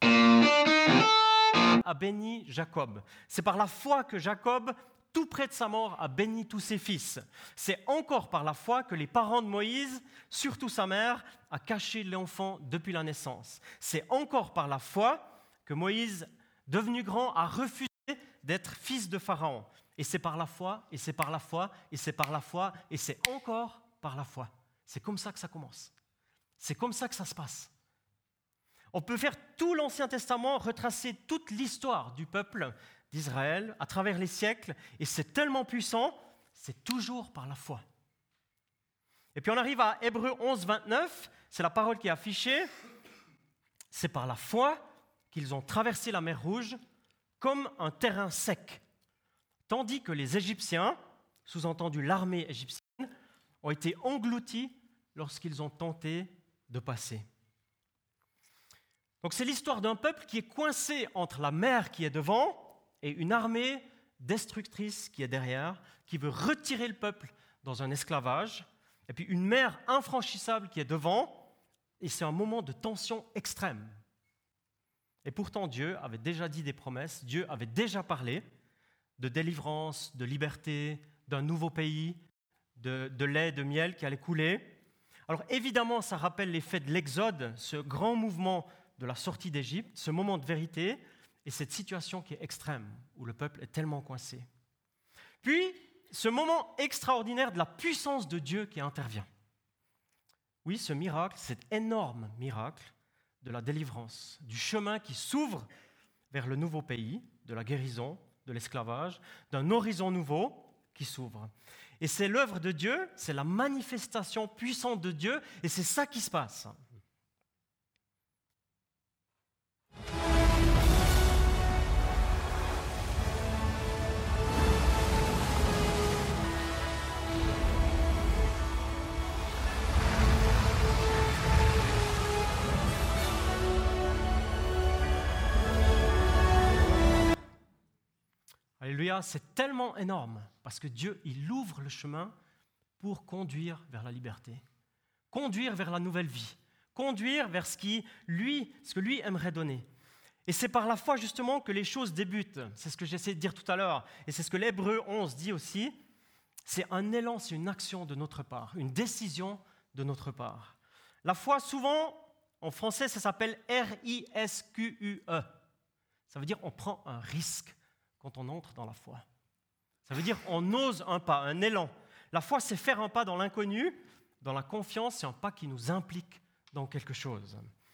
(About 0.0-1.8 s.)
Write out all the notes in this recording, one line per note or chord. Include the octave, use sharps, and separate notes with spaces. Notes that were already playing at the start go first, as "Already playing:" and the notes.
A#2
D4
D#4
E2 C3
A4
A#2 F3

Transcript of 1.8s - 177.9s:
a béni Jacob. C'est par la foi que Jacob, tout près de sa mort, a béni tous ses fils. C'est encore par la foi que les parents de Moïse, surtout sa mère, a caché l'enfant depuis la naissance. C'est encore par la foi que Moïse, devenu grand, a refusé d'être fils de Pharaon. Et c'est par la foi, et c'est par la foi, et c'est par la foi, et c'est encore par la foi. C'est comme ça que ça commence. C'est comme ça que ça se passe. On peut faire tout l'Ancien Testament, retracer toute l'histoire du peuple d'Israël à travers les siècles, et c'est tellement puissant, c'est toujours par la foi. Et puis on arrive à Hébreu 11, 29, c'est la parole qui est affichée. C'est par la foi qu'ils ont traversé la mer Rouge comme un terrain sec tandis que les Égyptiens, sous-entendu l'armée égyptienne, ont été engloutis lorsqu'ils ont tenté de passer. Donc c'est l'histoire d'un peuple qui est coincé entre la mer qui est devant et une armée destructrice qui est derrière, qui veut retirer le peuple dans un esclavage, et puis une mer infranchissable qui est devant, et c'est un moment de tension extrême. Et pourtant Dieu avait déjà dit des promesses, Dieu avait déjà parlé, de délivrance, de liberté, d'un nouveau pays, de, lait, de miel qui allait couler. Alors évidemment, ça rappelle l'effet de l'Exode, ce grand mouvement de la sortie d'Égypte, ce moment de vérité et cette situation qui est extrême, où le peuple est tellement coincé. Puis, ce moment extraordinaire de la puissance de Dieu qui intervient. Oui, ce miracle, cet énorme miracle de la délivrance, du chemin qui s'ouvre vers le nouveau pays, de la guérison, de l'esclavage, d'un horizon nouveau qui s'ouvre. Et c'est l'œuvre de Dieu, c'est la manifestation puissante de Dieu, et c'est ça qui se passe. C'est tellement énorme parce que Dieu, il ouvre le chemin pour conduire vers la liberté, conduire vers la nouvelle vie, conduire vers ce, qui, lui, ce que lui aimerait donner. Et c'est par la foi justement que les choses débutent. C'est ce que j'essaie de dire tout à l'heure. Et c'est ce que l'Hébreu 11 dit aussi. C'est un élan, c'est une action de notre part, une décision de notre part. La foi, souvent, en français, ça s'appelle R-I-S-Q-U-E. Ça veut dire on prend un risque quand on entre dans la foi. Ça veut dire on ose un pas, un élan. La foi, c'est faire un pas dans l'inconnu, dans la confiance, c'est un pas qui nous implique dans quelque chose.